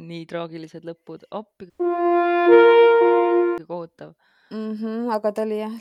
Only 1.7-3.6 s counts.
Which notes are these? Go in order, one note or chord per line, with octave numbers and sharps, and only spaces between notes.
F4
A#4
F4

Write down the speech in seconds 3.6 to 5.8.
kui kohutav. mm. -hmm, aga ta oli jah